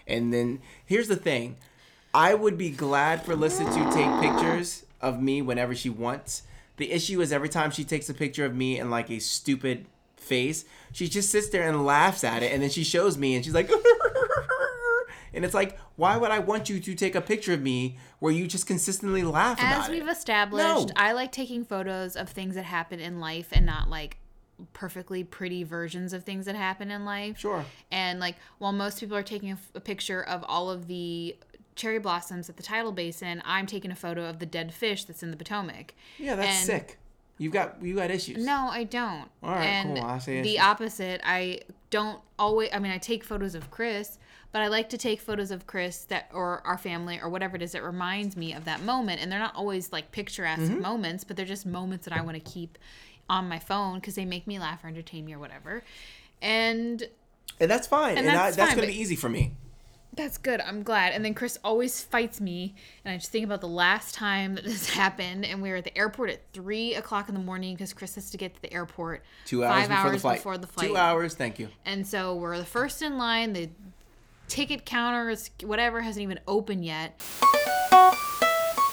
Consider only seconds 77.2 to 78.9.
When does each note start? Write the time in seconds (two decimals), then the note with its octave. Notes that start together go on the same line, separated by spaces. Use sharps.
77.42 C#6
77.54 D5
77.66 F#5
77.92 F#4
78.12 D6
78.42 E5
78.77 C#6